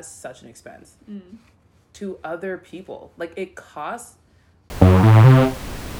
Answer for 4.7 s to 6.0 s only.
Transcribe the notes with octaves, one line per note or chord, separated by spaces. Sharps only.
F#2
A2
C3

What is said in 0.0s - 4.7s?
such an expense mm. To other people. Like it costs,